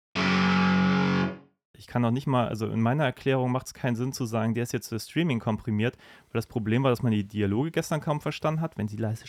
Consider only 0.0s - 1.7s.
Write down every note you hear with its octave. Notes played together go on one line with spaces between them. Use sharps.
F#2 C#3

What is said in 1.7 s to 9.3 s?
Ich kann auch nicht mal, also in meiner Erklärung macht es keinen Sinn zu sagen, der ist jetzt für Streaming komprimiert, weil das Problem war, dass man die Dialoge gestern kaum verstanden hat, wenn sie leise